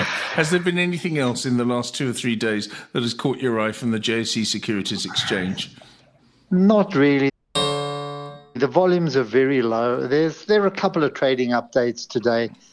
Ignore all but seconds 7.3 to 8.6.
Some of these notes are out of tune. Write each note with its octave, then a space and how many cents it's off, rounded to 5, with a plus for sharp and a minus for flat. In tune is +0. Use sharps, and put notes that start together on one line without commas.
D3 -35 C5 +35